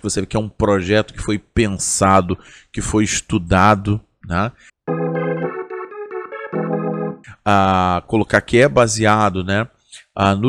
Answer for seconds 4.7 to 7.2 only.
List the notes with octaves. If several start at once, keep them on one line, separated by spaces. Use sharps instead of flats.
E3 C4 G#4
G#4 C5
C5
F#4 A4
F#4 A4
G#4
F#4 A4
A4 C#5
E3 G#3 C4 F#4 A4
G#4
G#4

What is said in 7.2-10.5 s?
A colocar que é baseado, né? ah, no